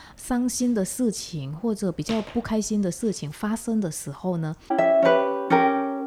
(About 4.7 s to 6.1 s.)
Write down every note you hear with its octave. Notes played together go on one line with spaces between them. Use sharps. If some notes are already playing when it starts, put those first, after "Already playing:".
Already playing: C#4 E4 G4
E5
C#4 G4 B4
C#4 G4 A#4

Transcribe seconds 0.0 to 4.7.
伤心的事情或者比较不开心的事情发生的时候呢，